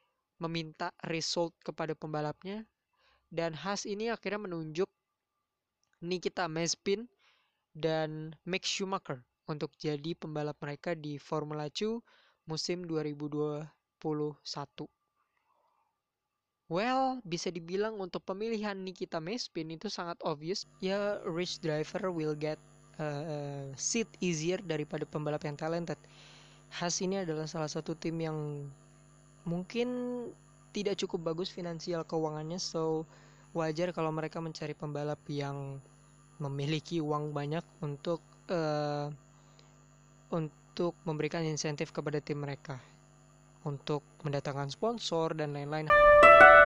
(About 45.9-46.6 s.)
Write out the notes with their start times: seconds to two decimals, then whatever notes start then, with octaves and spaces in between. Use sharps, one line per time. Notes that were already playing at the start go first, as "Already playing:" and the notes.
Already playing: D5
46.23 E5
46.40 F#5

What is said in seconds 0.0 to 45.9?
meminta result kepada pembalapnya. Dan Haas ini akhirnya menunjuk Nikita Mazepin dan Mick Schumacher untuk jadi pembalap mereka di Formula 2 musim 2021. Well, bisa dibilang untuk pemilihan Nikita Mazepin itu sangat obvious. Ya, rich driver will get uh, seat easier daripada pembalap yang talented. Haas ini adalah salah satu tim yang mungkin tidak cukup bagus finansial keuangannya, so wajar kalau mereka mencari pembalap yang memiliki uang banyak untuk eh, untuk memberikan insentif kepada tim mereka. Untuk mendatangkan sponsor dan lain-lain.